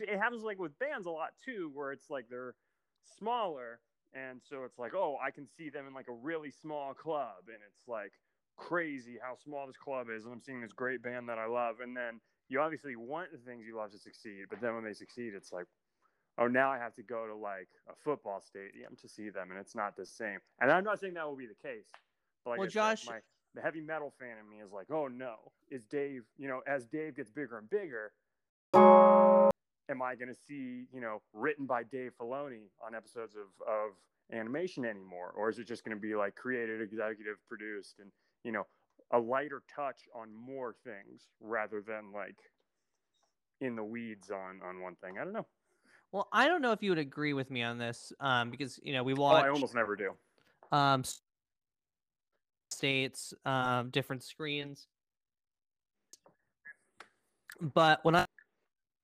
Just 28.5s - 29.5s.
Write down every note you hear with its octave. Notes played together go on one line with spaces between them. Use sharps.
F#3 G#3 C#6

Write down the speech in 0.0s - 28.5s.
things. It happens like with bands a lot too, where it's like they're smaller, and so it's like, oh, I can see them in like a really small club, and it's like crazy how small this club is, and I'm seeing this great band that I love, and then you obviously want the things you love to succeed, but then when they succeed, it's like, oh, now I have to go to like a football stadium to see them, and it's not the same. And I'm not saying that will be the case, but like Well, Josh- my, the heavy metal fan in me is like, oh no, is Dave, you know, as Dave gets bigger and bigger,